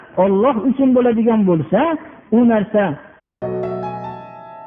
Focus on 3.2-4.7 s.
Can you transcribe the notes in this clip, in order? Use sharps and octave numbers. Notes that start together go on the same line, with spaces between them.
B2 F#3 A3 D#5
E5
G#5
A5